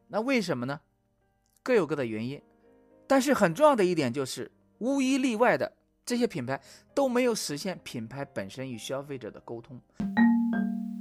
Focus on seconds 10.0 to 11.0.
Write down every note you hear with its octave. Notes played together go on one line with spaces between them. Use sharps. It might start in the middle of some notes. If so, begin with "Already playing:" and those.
Already playing: G3
A#3
G3